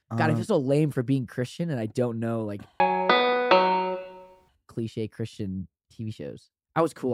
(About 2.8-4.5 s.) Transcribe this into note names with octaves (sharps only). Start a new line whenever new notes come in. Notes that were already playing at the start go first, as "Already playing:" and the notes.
Already playing: F#3 G#5
B3
F#3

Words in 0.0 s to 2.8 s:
God, I Um, feel so lame for being Christian and I don't know like